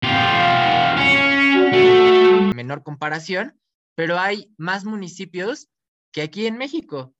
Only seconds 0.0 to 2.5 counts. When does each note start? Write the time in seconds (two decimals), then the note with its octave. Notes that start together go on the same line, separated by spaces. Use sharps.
0.04 F4 G4
0.97 C#4
1.55 F#4
1.73 A3